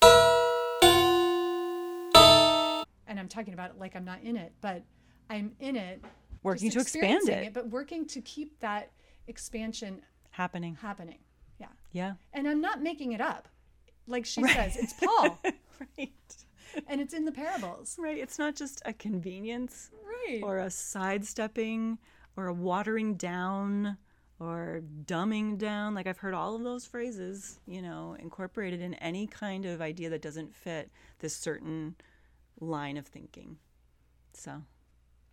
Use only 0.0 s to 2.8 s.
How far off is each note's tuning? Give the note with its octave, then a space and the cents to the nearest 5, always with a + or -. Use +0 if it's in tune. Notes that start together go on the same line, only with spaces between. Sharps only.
B4 -45 E5 +0
F4 +0 F#5 +0
D#4 +0 A4 +0 E5 +5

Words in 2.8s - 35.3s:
and I'm talking about it like I'm not in it, but I'm in it. Working to expand experiencing it. But working to keep that expansion Happening. happening. Yeah. Yeah. And I'm not making it up. Like she says, it's Paul right. and it's in the parables. Right. It's not just a convenience Right. or a sidestepping or a watering down or dumbing down. Like I've heard all of those phrases, you know, incorporated in any kind of idea that doesn't fit this certain line of thinking. So,